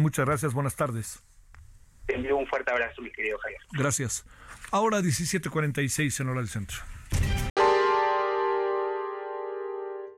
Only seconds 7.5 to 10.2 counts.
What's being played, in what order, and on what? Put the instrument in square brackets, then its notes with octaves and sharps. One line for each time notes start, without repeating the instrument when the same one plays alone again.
[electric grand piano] G4 G#4 A#4 D5 A5 C6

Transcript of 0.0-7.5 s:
Muchas gracias. Buenas tardes. Te envío un fuerte abrazo, mi querido Javier. Gracias. Ahora 17:46 en hora del centro.